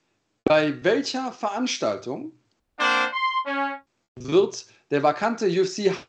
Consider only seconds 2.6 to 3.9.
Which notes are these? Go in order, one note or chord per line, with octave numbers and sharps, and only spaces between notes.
A#3 C4 D4 C5 F#5
C6
C#4